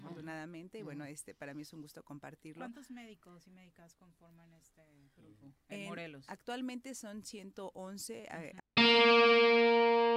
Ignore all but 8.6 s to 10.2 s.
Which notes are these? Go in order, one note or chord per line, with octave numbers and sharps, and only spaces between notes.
A#3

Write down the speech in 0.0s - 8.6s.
afortunadamente, y bueno, este para mí es un gusto compartirlo. ¿Cuántos médicos y médicas conforman este grupo en, En- Morelos? Actualmente son 111 a- Ujú.